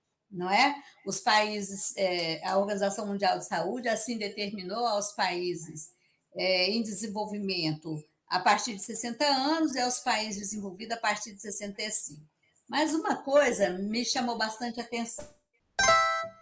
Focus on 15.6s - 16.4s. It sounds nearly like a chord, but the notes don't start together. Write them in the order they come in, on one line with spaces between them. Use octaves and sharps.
G5 C6 E5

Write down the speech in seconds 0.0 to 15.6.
não é? Os países, é, a Organização Mundial de Saúde assim determinou aos países é, em desenvolvimento a partir de 60 anos e aos países desenvolvidos a partir de 65. Mas uma coisa me chamou bastante atenção,